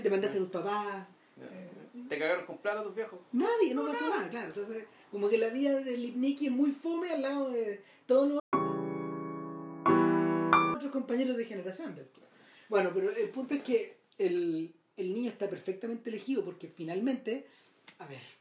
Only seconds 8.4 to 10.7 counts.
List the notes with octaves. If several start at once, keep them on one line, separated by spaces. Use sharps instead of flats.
C#3 E3 G3 C#6
E3 G3 B3 E4 C#6
D6